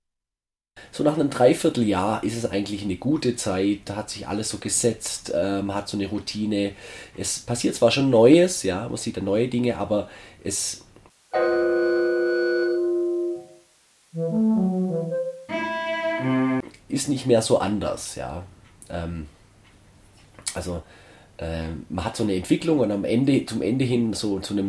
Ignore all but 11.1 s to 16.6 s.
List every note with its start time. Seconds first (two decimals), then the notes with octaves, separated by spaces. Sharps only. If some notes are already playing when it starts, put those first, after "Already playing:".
11.34 F4 B4 C5 D#5 F#5 F#6
14.14 E3
14.31 A3
14.55 F#3
14.71 F#3
14.89 E3
15.09 C5
15.50 E4
16.22 C3